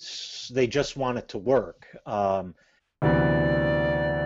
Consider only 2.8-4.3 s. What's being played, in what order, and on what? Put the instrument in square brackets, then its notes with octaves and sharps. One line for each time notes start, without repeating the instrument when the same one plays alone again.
[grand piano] D2 C3 E3 B3 [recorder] D5